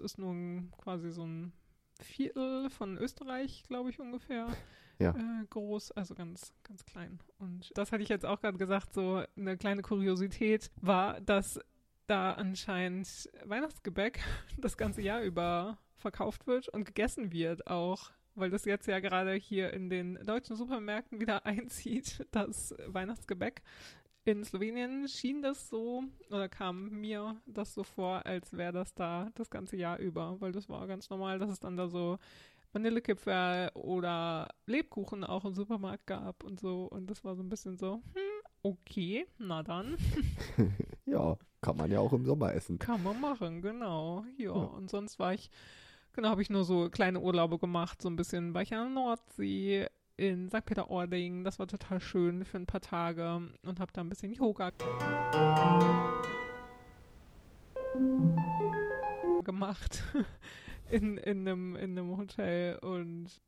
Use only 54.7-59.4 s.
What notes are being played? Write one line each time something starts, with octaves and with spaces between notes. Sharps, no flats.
B2
D4
D#3
F3
B3
B4
C5
C4
E3
A5
G#4
G#6
C5
G#5
F4